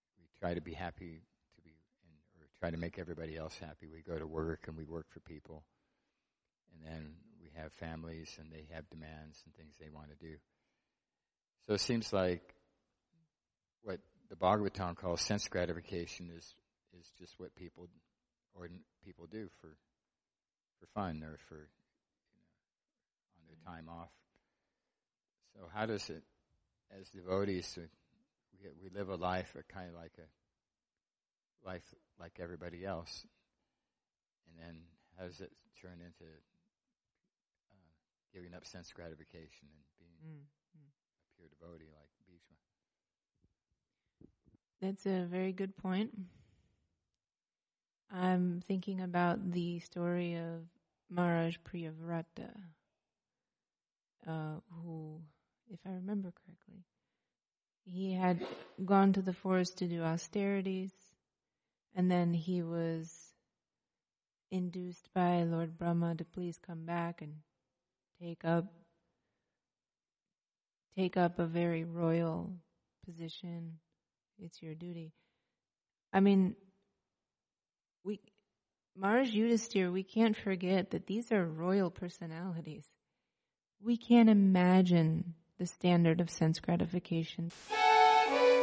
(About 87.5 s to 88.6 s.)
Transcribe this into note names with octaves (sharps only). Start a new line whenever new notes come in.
A4 F#5 G#5
C#4 B4 D5